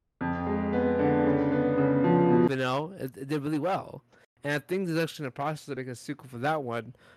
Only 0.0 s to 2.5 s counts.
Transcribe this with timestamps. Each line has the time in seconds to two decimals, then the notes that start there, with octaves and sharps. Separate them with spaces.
0.21 F2
0.47 G#3
0.73 B3
0.99 D3
1.26 C#3
1.52 B3
1.78 C#3
2.04 F3
2.30 B2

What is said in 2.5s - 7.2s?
You know, it, it did really well. And I think there's actually in the process to make a sequel for that one.